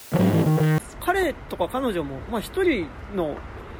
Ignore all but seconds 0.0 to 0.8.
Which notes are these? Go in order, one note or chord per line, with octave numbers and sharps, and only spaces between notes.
E3
G#2 F#3
E3
D#3
D#3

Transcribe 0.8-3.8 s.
彼とか彼女も、まあ、1人の